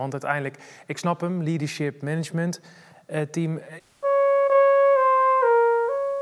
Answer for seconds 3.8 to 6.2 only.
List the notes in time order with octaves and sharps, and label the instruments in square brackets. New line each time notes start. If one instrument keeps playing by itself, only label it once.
[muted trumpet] C#5
C#5
C5
A#4
C#5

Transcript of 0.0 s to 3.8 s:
Want uiteindelijk, ik snap hem, leadership, management. Uh, team,